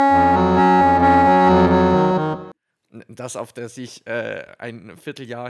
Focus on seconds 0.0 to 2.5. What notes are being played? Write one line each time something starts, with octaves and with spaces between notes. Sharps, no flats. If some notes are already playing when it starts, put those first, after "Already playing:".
Already playing: C#4
F2
F#3
C#4
F2
C#4
F#3
F2
F#3
D#3
D#3